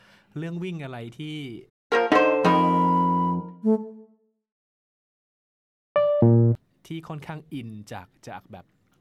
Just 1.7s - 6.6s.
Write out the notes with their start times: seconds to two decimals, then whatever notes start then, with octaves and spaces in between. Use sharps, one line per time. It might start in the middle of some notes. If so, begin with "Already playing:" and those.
1.92 F3 A#3 A#4
2.12 D3 D#4 C5
2.45 F2 D#3 D#4 A#4 B5
3.63 A3
5.96 D5
6.22 A#2